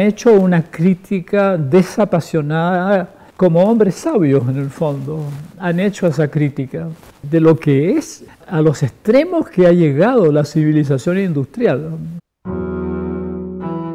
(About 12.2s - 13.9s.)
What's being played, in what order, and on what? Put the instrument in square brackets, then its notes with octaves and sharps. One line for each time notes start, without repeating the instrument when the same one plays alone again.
[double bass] E2 [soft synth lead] F#3
[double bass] E3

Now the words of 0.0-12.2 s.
hecho una crítica desapasionada como hombres sabios en el fondo, han hecho esa crítica de lo que es a los extremos que ha llegado la civilización industrial.